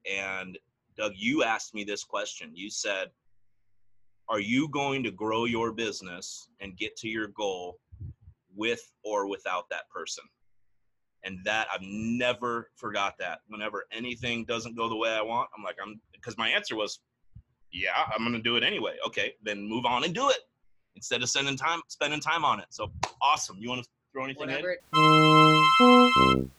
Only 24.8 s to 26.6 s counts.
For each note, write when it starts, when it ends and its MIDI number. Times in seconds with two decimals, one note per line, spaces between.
24.94 25.65 51
24.94 26.32 84
24.94 26.32 88
25.80 26.05 59
26.16 26.41 36